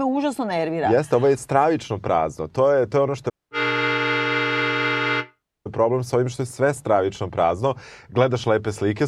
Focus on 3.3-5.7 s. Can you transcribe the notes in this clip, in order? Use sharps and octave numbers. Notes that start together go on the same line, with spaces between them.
B2 D4 G#4 A#4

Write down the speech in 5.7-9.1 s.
je problem sa ovim što je sve stravično prazno gledaš lepe slike,